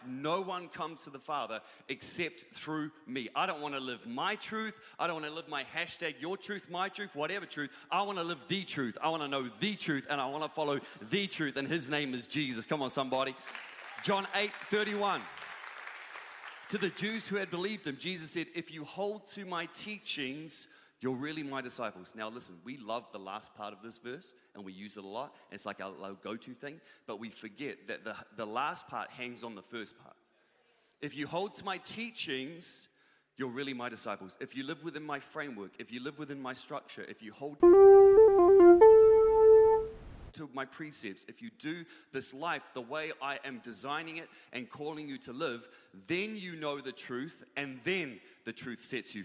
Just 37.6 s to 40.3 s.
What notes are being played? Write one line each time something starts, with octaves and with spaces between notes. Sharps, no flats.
F4
G4
A4
G4
F4
G4
F4
A4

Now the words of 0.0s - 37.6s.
No one comes to the Father except through me. I don't want to live my truth. I don't want to live my hashtag, your truth, my truth, whatever truth. I want to live the truth. I want to know the truth, and I want to follow the truth, and His name is Jesus. Come on, somebody. John 8 31. To the Jews who had believed him, Jesus said, If you hold to my teachings, you're really my disciples. Now, listen, we love the last part of this verse and we use it a lot. It's like our, our go to thing, but we forget that the, the last part hangs on the first part. If you hold to my teachings, you're really my disciples. If you live within my framework, if you live within my structure, if you hold